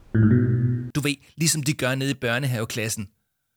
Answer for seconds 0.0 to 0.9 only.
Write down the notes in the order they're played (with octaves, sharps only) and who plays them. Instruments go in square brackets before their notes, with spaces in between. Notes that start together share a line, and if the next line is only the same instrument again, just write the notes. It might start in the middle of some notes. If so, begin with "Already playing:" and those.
[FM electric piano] A2
G#2
B2